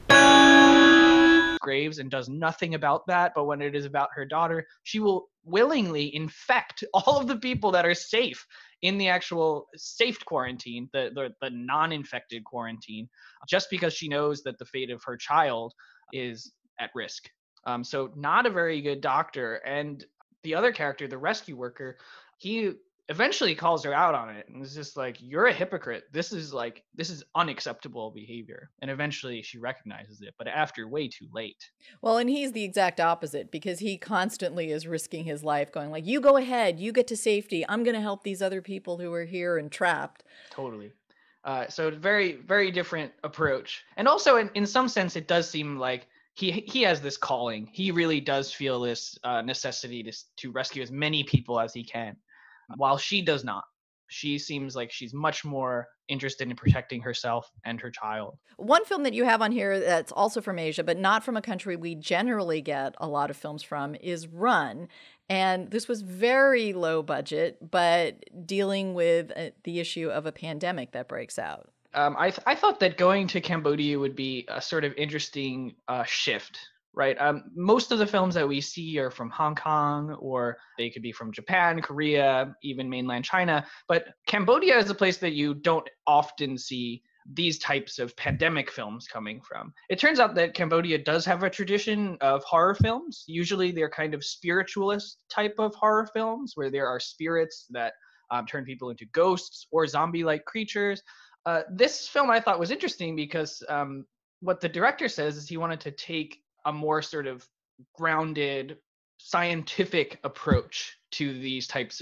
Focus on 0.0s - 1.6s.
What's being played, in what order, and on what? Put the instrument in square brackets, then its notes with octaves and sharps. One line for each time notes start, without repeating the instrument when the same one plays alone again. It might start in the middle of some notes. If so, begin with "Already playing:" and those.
[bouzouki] C#4 [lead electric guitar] E4 D5 [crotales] F#6 G#6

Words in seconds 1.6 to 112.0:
graves and does nothing about that. But when it is about her daughter, she will willingly infect all of the people that are safe in the actual safe quarantine, the, the, the non infected quarantine, just because she knows that the fate of her child is at risk. Um, so, not a very good doctor. And the other character, the rescue worker, he eventually calls her out on it and is just like you're a hypocrite. This is like this is unacceptable behavior. And eventually she recognizes it but after way too late. Well and he's the exact opposite because he constantly is risking his life going like you go ahead you get to safety. I'm going to help these other people who are here and trapped. Totally. Uh, so very very different approach. And also in, in some sense it does seem like he he has this calling. He really does feel this uh, necessity to, to rescue as many people as he can while she does not. She seems like she's much more interested in protecting herself and her child. One film that you have on here that's also from Asia, but not from a country we generally get a lot of films from, is Run. And this was very low budget, but dealing with uh, the issue of a pandemic that breaks out. Um, I, th- I thought that going to Cambodia would be a sort of interesting uh, shift right? Um, most of the films that we see are from Hong Kong, or they could be from Japan, Korea, even mainland China. But Cambodia is a place that you don't often see these types of pandemic films coming from. It turns out that Cambodia does have a tradition of horror films. Usually they're kind of spiritualist type of horror films where there are spirits that um, turn people into ghosts or zombie like creatures. Uh, this film I thought was interesting because um, what the director says is he wanted to take a more sort of grounded scientific approach to these types